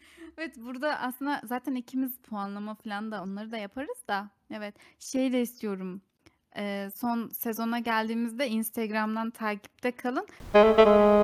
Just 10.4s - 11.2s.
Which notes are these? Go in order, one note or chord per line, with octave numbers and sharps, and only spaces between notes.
G#3
A3
A3
G#3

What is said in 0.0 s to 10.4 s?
Evet burada aslında zaten ikimiz puanlama falan da onları da yaparız da. Evet şey de istiyorum. Ee, son sezona geldiğimizde Instagram'dan takipte kalın.